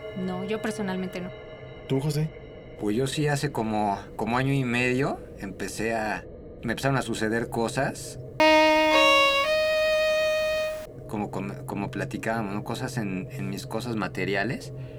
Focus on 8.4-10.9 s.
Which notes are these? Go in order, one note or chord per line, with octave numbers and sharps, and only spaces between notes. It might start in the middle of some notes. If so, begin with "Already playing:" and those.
Already playing: D#4
C#5
D#5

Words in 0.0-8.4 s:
No, yo personalmente no. tú, José. Pues yo sí hace como, como año y medio empecé a... Me empezaron a suceder cosas,